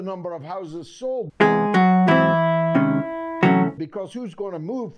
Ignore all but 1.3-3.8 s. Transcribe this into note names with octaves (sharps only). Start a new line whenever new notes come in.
E2 C3 E3 G#3 G#4
F#3 F#4
G#2 E3 F#3 C4 E4
C3 D#3 G#3 C#4
C3 E3 F#3 A3 C#4 F#4